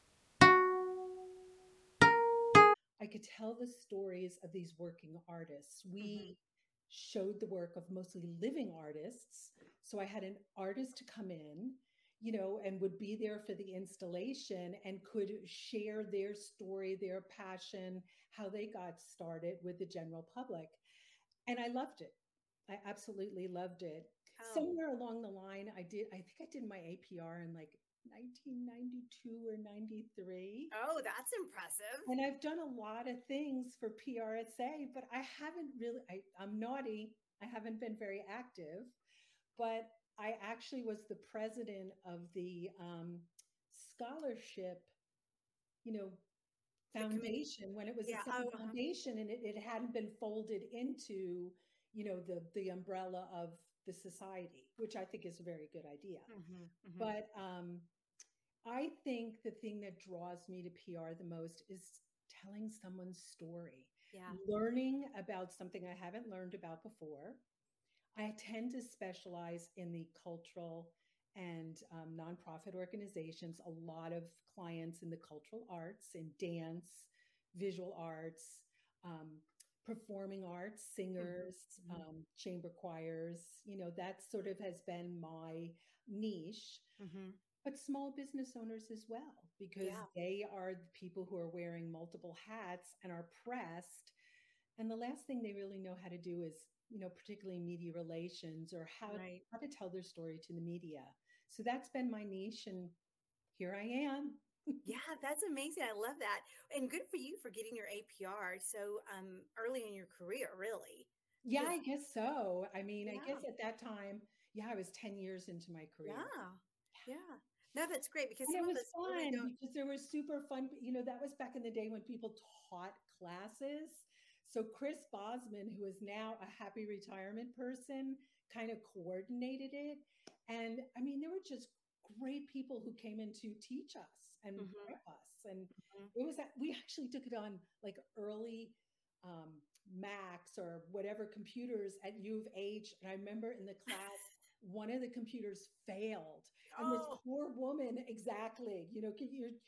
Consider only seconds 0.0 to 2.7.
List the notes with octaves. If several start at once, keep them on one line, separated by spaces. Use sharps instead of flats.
F#4
A#4
G#4